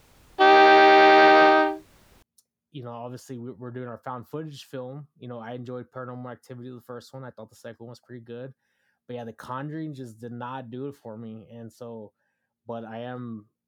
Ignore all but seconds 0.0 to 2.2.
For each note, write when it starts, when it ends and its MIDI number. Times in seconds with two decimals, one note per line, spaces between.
0.41 1.75 63
0.41 1.75 67